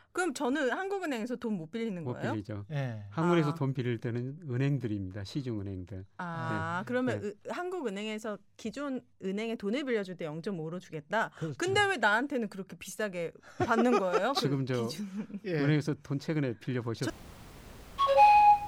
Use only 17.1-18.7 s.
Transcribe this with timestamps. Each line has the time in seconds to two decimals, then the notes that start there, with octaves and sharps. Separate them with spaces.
17.98 C#6
18.07 C#5
18.16 G#5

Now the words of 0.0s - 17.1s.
그럼 저는 한국은행에서 돈 못 빌리는 못 거예요? 빌리죠. 예. 한국에서 아. 돈 빌릴 때는 은행들입니다. 시중은행들. 아, 그러면 으- 한국은행에서 기존 은행에 돈을 빌려줄 때 0.5로 주겠다. 그렇죠. 근데 왜 나한테는 그렇게 비싸게 받는 거예요? 그 지금 저 기준. 예. 은행에서 돈 최근에 빌려 보셨어요?